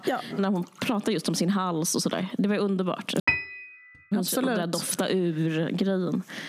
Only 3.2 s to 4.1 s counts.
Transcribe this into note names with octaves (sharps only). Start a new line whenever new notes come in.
B6 D#7